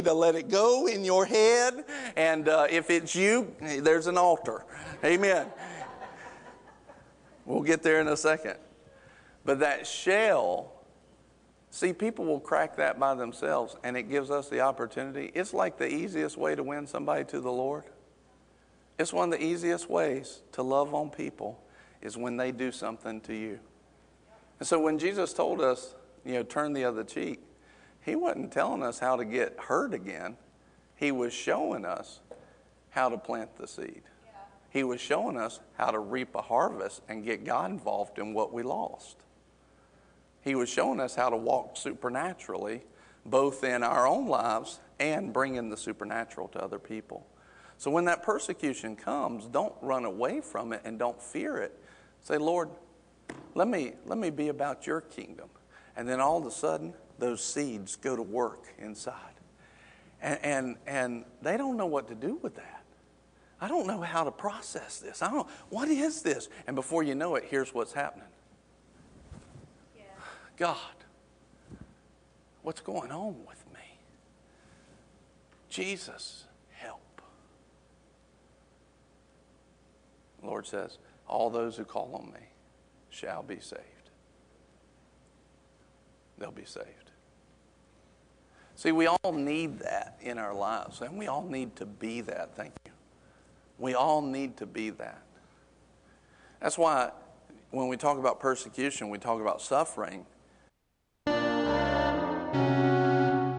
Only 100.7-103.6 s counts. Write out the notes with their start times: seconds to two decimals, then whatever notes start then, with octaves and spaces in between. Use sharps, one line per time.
101.27 A#2 D4 D5
101.63 C#2
102.13 F2 D#4
102.53 C3 C#4 F#4